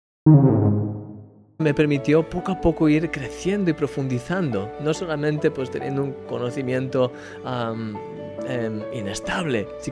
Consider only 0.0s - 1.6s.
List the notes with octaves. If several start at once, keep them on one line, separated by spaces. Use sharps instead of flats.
D#3
C#3
C3
A2
G#2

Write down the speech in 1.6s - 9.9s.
me permitió poco a poco ir creciendo y profundizando, no solamente pues teniendo un conocimiento em, inestable, si